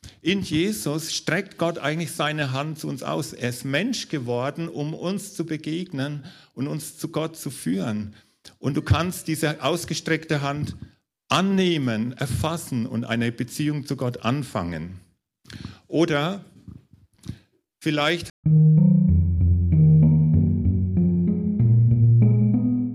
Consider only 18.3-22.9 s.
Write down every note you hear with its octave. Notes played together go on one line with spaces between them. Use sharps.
D#3
F#3
F2
F2
D#3
A#3
F#2
F#2
F3
G#3
A#2
A#2
G#3
B3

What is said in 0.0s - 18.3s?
In Jesus streckt Gott eigentlich seine Hand zu uns aus. Er ist Mensch geworden, um uns zu begegnen und uns zu Gott zu führen. Und du kannst diese ausgestreckte Hand annehmen, erfassen und eine Beziehung zu Gott anfangen. Oder vielleicht